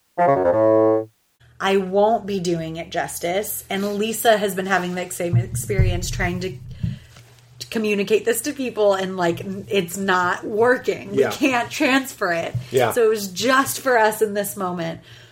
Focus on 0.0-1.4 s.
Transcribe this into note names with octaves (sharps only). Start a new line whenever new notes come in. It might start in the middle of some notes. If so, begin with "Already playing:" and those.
F3
C#3
F#2
F2
A2